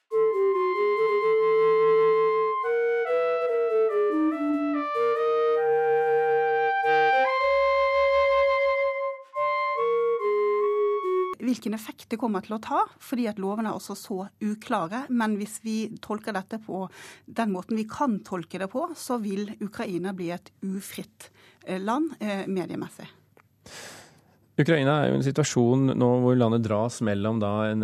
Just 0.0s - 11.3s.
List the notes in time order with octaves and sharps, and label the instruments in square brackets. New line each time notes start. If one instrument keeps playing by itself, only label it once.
[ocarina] A4 [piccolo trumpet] C6
[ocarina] G4
[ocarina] F#4 [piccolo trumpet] C6
[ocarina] G#4
A4
G#4
A4
[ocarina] A#4 [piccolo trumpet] F#5
[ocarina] B4 [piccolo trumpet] E5
[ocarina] B4
[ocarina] A#4 [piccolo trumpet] E5
[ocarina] A4
[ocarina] G#4 [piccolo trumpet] D5
[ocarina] D#4
[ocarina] D4 [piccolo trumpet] E5
[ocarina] D4
[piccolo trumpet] D5
[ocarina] A#4
[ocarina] A#4 [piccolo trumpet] D#5
[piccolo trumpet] G5
[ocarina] A#4 [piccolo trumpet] G5
[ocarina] C5
[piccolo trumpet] C6
[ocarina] C#5
[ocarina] D5 [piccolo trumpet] C6
[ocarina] A#4 [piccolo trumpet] C#6
[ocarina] G#4 [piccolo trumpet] C6
[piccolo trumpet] C#6
[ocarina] F#4